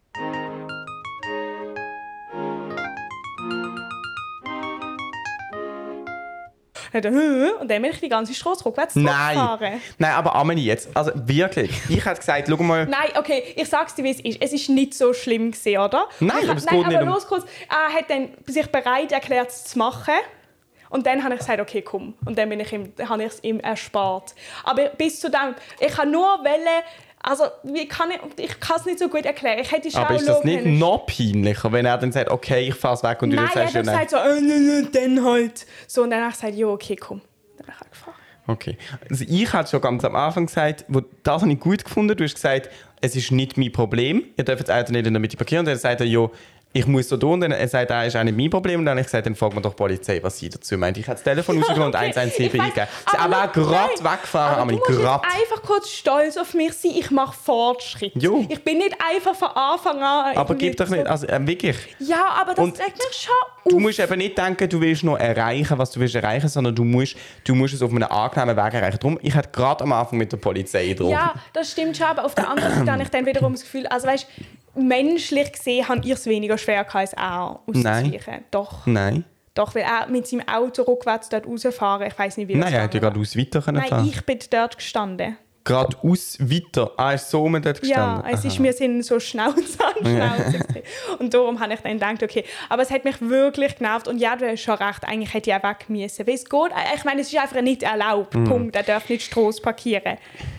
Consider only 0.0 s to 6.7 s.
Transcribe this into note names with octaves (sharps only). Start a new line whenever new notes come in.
D#3 G#3 C4 D#4 A#5
A#5
F6
D#6
C#6
G#3 D#4 G#4 C#5 A#5
G#5
D#3 G#3 C#4 F4 A#4
D#5
F5
G5
G#5
C6
C#6
F3 A#3 F4 D#6
F6
D#6
F6
D#6
F6
D#6
C4 D#4 G4 C6
C#6
D#6
C#6
A#5
G#5
G5
G#3 C#4 F4 D#5
F5